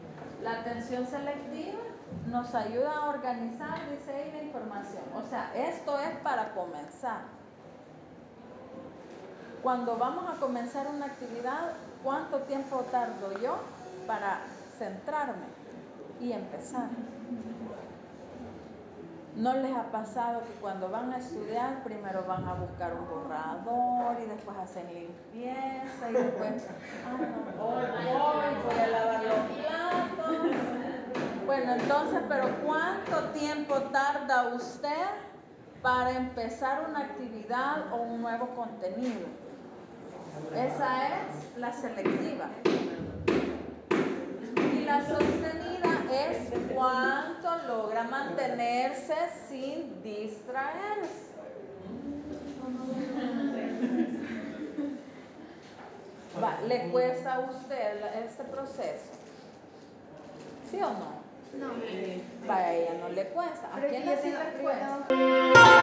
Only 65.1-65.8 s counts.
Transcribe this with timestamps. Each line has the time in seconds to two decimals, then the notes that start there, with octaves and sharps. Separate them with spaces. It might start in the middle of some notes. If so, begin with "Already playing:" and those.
Already playing: C4 F4 C5
65.55 A#4
65.65 A4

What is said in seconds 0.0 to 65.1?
La atención selectiva nos ayuda a organizar, dice ahí, la información. O sea, esto es para comenzar. Cuando vamos a comenzar una actividad, ¿cuánto tiempo tardo yo para centrarme y empezar? ¿No les ha pasado que cuando van a estudiar primero van a buscar un borrador y después hacen limpieza y después, ah, no, hoy voy, voy a lavar los platos? Bueno, entonces, pero ¿cuánto tiempo tarda usted para empezar una actividad o un nuevo contenido? Esa es la selectiva. Y la sostenida es cuánto logra mantenerse sin distraerse. Va, ¿Le cuesta a usted este proceso? ¿Sí o no? No, Va, a ella no le cuesta. ¿A pero quién sí le cuesta?